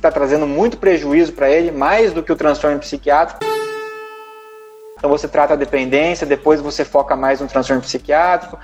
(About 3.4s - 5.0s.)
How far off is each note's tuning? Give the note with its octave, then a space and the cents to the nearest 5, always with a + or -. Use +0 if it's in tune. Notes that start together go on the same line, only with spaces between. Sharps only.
A4 -20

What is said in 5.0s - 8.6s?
Então você trata a dependência, depois você foca mais no transtorno psiquiátrico.